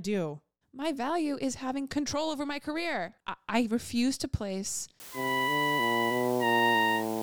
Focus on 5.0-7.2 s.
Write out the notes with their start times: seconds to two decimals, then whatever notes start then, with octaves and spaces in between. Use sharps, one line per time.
5.14 C3 B5
5.47 D3
5.79 A#2
6.11 B2
6.43 A#2 A#5
6.75 A2